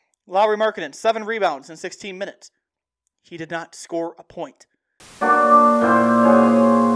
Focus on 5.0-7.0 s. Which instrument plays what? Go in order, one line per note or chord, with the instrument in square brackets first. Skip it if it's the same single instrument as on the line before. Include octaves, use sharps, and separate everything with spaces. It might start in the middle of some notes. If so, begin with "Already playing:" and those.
[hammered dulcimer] A#3 D4 F#4 D5
A#2 E4 C5 G5
F#4 G#4 C#5
C5 C6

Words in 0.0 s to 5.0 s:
Lauri Markkanen, seven rebounds in 16 minutes. He did not score a point.